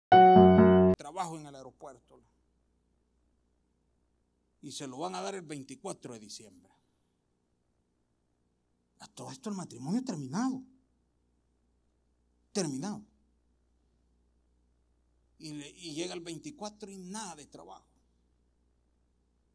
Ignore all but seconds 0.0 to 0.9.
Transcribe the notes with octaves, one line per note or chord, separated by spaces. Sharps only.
F#3 F#5
F#2
F#2